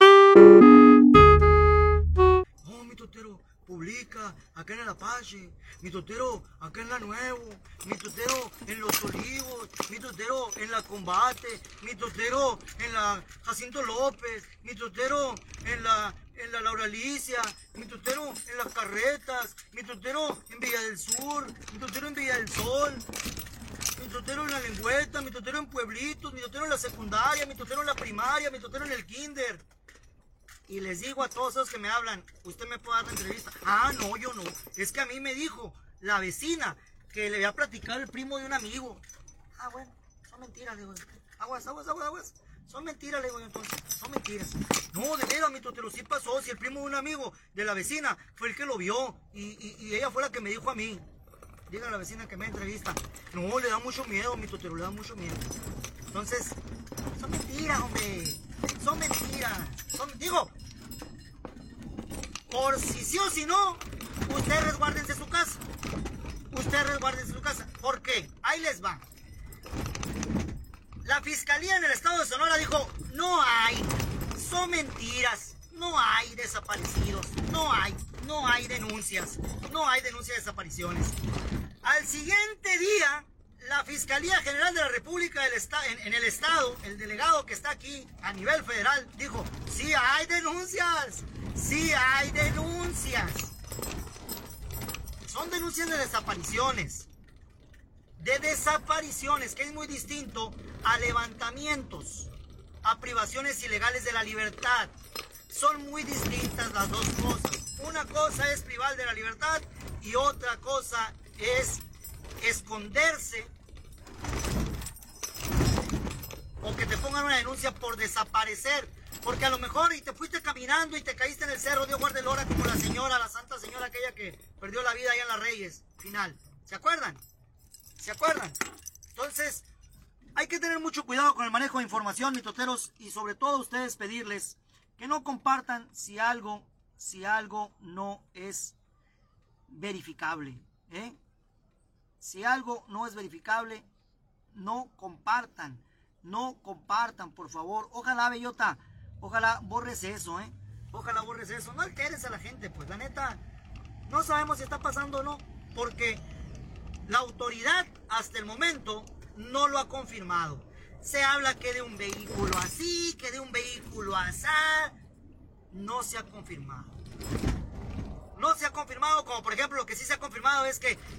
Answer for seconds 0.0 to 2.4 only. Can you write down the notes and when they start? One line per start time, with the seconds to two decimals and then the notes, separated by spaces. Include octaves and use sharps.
0.01 G4
0.36 G3 F4 G#4
0.61 B3 D4 G#4
1.15 G1 D#2 G#4
1.42 G#4
2.18 F#4